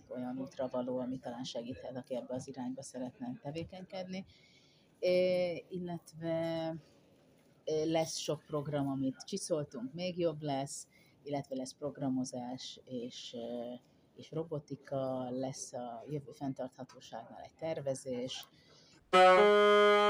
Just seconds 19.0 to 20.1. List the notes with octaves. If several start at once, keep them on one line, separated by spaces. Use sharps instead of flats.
F#3
G#3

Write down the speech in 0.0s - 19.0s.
olyan útra való, ami talán segíthet, aki ebbe az irányba szeretne tevékenykedni. Illetve lesz sok program, amit csiszoltunk, még jobb lesz, illetve lesz programozás és, és robotika, lesz a jövő fenntarthatóságnál egy tervezés,